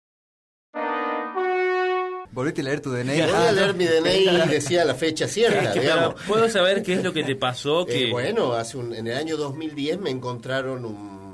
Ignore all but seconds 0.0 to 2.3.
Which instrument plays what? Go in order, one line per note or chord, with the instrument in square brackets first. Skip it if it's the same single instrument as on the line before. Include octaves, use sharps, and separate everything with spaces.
[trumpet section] A#3 B3 D4 D#4 D#5
F#4